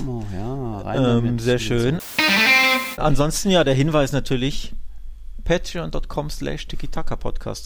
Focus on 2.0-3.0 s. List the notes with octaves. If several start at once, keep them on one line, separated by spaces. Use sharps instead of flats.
D#4
G3
A3
C4